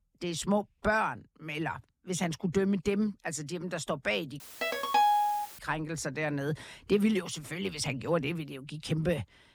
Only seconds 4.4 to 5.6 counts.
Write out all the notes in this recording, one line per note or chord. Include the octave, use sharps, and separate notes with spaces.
E5
C#5
C#6
G#5